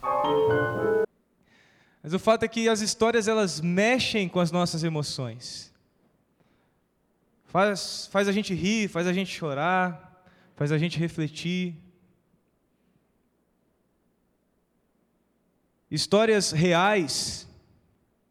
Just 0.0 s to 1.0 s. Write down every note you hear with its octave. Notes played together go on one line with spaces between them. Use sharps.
C5 D5 G#5 A5 C#6 D#6
D3 A4 A#5 G7
A#2 D4 C5 F#6
G#3 E4 A4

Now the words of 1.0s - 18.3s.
Mas o fato é que as histórias elas mexem com as nossas emoções. Faz, faz a gente rir, faz a gente chorar, faz a gente refletir. Histórias reais